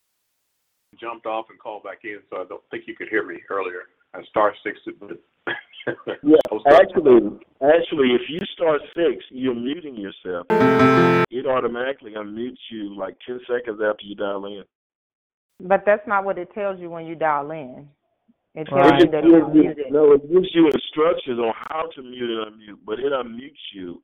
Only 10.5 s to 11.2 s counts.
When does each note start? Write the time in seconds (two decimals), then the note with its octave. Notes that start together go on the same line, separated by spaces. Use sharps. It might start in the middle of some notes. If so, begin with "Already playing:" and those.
Already playing: F3 G#3 A3
10.60 C3
10.79 C3
10.97 F3